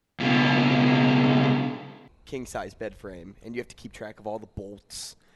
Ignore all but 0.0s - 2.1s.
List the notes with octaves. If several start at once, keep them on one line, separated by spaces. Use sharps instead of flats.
C#2 B2